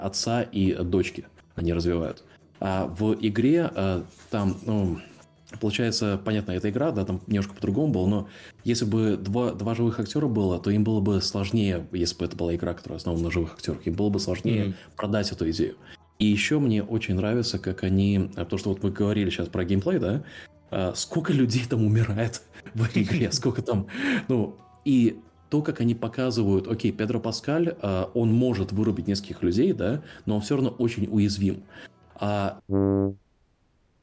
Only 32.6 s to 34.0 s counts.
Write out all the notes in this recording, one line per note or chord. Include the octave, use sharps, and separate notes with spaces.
G2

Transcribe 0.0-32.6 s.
отца и дочки они развивают. А в игре там, ну, Получается, понятно, эта игра, да, там немножко по-другому было, но если бы два, два живых актера было, то им было бы сложнее, если бы это была игра, которая основана на живых актерах, им было бы сложнее mm-hmm. продать эту идею. И еще мне очень нравится, как они... А, то, что вот мы говорили сейчас про геймплей, да? А, сколько людей там умирает в игре, сколько там... Ну, и то, как они показывают, окей, Педро Паскаль, а, он может вырубить нескольких людей, да, но он все равно очень уязвим. А